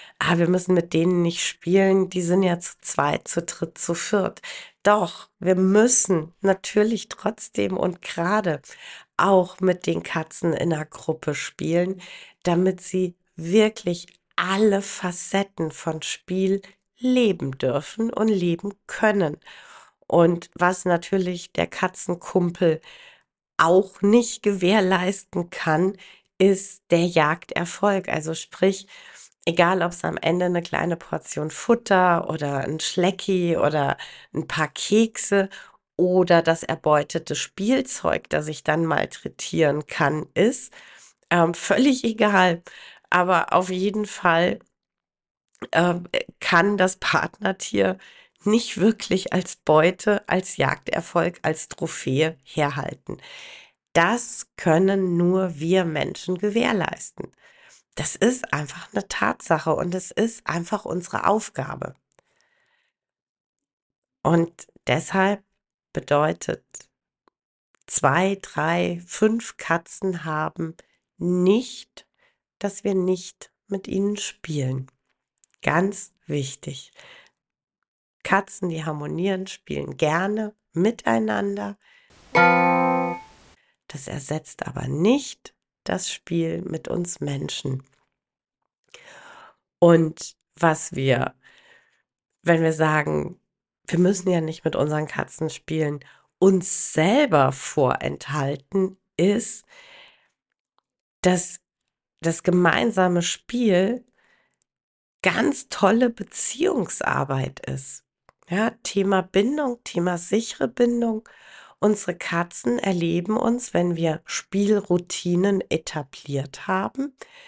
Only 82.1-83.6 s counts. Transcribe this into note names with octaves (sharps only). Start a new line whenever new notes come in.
F3 C4 B4 A5 C#7